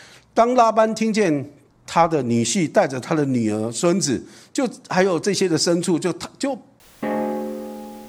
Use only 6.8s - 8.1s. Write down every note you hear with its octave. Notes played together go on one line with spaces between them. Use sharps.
A3 D4 F#4 G#4 C5 D#5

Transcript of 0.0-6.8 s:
当拉班听见。他的女婿带着他的女儿、孙子，就还有这些的牲畜，就他就